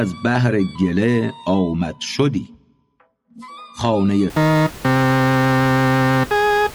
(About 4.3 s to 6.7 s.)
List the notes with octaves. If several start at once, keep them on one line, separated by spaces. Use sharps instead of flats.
D#3
C3
G#4